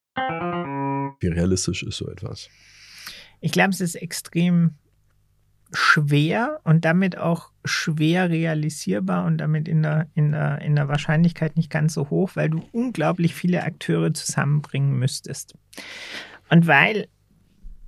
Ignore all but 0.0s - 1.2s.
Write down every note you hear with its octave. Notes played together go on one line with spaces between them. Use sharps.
C4
E3
F3
F3
C#3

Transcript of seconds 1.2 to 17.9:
Wie realistisch ist so etwas? Ich glaube, es ist extrem schwer und damit auch schwer realisierbar und damit in der, in, der, in der Wahrscheinlichkeit nicht ganz so hoch, weil du unglaublich viele Akteure zusammenbringen müsstest. Und weil